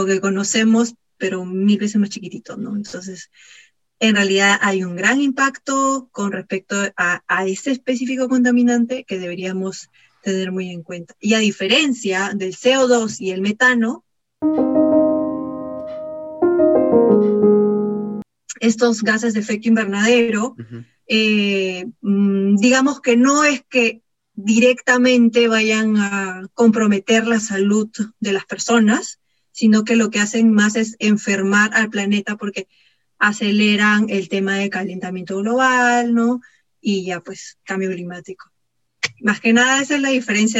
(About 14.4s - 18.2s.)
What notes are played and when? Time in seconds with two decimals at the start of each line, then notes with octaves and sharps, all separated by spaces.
14.42 D#4
14.58 C4 C5
14.75 D#4 D#5
14.92 D#4 D#5
16.42 F4 F5
16.59 D#4 D#5
16.75 C4 C5
16.92 A#3 A#4
17.09 G#3 G#4
17.42 G#3 G#4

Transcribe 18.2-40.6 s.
estos gases de efecto invernadero, eh, mm, digamos que no es que directamente vayan a comprometer la salud de las personas, sino que lo que hacen más es enfermar al planeta porque aceleran el tema de calentamiento global, ¿no? Y ya pues cambio climático. Más que nada esa es la diferencia